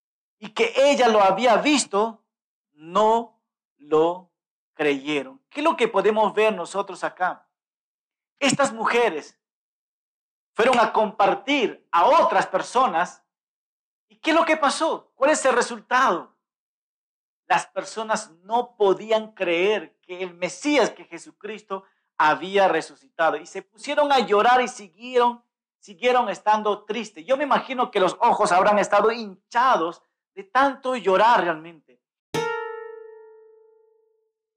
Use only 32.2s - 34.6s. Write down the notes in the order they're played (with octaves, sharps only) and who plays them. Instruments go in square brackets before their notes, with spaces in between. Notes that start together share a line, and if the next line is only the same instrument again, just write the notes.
[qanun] A4 A#4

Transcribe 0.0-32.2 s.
y que ella lo había visto, no lo creyeron. ¿Qué es lo que podemos ver nosotros acá? Estas mujeres fueron a compartir a otras personas. ¿Y qué es lo que pasó? ¿Cuál es el resultado? Las personas no podían creer que el Mesías, que Jesucristo, había resucitado. Y se pusieron a llorar y siguieron, siguieron estando tristes. Yo me imagino que los ojos habrán estado hinchados de tanto llorar realmente.